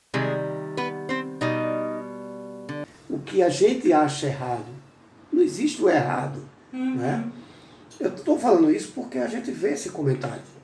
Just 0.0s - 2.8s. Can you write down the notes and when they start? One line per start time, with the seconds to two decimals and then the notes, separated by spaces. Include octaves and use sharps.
0.14 C3 D#3 G3 G#3 G#4
0.77 B3 B4
1.09 C4 C5
1.41 B2 G3 D#4 D#5
2.69 D3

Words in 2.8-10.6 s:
O que a gente acha errado. Não existe o errado. Uhum. Né? Eu estou falando isso porque a gente vê esse comentário.